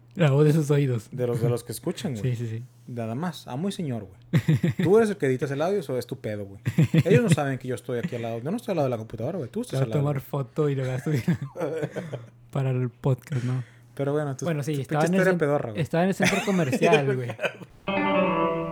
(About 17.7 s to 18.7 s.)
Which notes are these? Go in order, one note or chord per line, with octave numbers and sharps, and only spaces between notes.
G3
D4
G3
F#3
E3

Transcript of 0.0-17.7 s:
la voz de sus oídos. De los, de los que escuchan, güey. Sí, sí, sí. Nada más. Amo y señor, güey. Tú eres el que editas el audio, eso es tu pedo, güey. Ellos no saben que yo estoy aquí al lado. Yo no estoy al lado de la computadora, güey. Tú estás al lado. tomar foto y lo voy a subir para el podcast, ¿no? Pero bueno, tú Bueno, sí, estaba en, el pedorra, estaba en el centro comercial, güey.